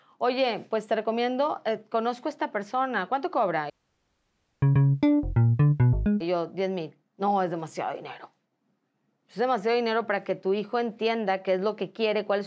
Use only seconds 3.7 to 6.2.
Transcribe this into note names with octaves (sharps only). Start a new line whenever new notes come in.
C#3
C#3
D4
F1
A#2
D3
B2
G#1
G#3